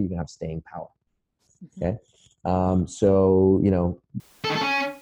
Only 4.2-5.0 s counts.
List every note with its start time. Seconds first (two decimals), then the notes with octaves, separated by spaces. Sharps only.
4.44 A4
4.50 D#3
4.56 A4
4.61 C#4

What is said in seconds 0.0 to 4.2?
you're going to have staying power. Mm-hmm. Okay. Um, so, you know,